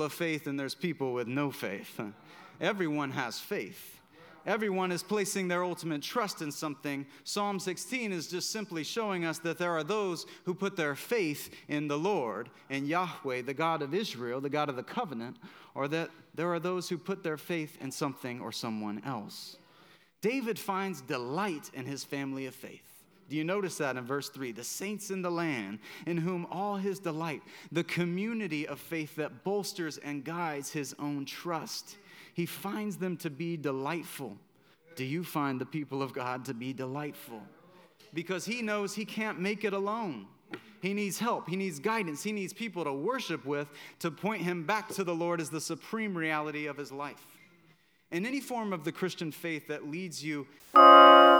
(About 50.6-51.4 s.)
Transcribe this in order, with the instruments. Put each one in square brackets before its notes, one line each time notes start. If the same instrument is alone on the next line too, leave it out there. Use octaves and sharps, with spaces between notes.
[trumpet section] C#4 F4 C5 D#5 [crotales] D#6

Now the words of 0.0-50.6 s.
of faith and there's people with no faith. Everyone has faith. Everyone is placing their ultimate trust in something. Psalm 16 is just simply showing us that there are those who put their faith in the Lord, in Yahweh, the God of Israel, the God of the covenant, or that there are those who put their faith in something or someone else. David finds delight in his family of faith. Do you notice that in verse 3? The saints in the land, in whom all his delight, the community of faith that bolsters and guides his own trust. He finds them to be delightful. Do you find the people of God to be delightful? Because he knows he can't make it alone. He needs help. He needs guidance. He needs people to worship with to point him back to the Lord as the supreme reality of his life. And any form of the Christian faith that leads you